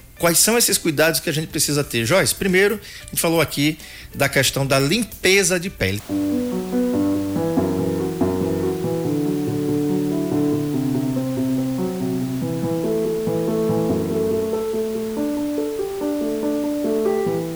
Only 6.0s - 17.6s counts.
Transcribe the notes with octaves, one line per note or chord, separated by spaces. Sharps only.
G2
B3
F#3
B3
G2
G2
E3
F#2
E3
F#4
F#2
E3
F#4
E3
D3
F#3
D3
D3
F#3
E4
D3
D3
C3
C3
C4
C3
C4
F#3
C3
C3
E3
E3
A3
A3
E3
A3
E3
F#2
A3
A3
A4
A3
A3
D4
D4
A4
G4
D4
A3
D4
D4
A3
G4
E3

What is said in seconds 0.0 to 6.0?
Quais são esses cuidados que a gente precisa ter? Joyce, primeiro, a gente falou aqui da questão da limpeza de pele.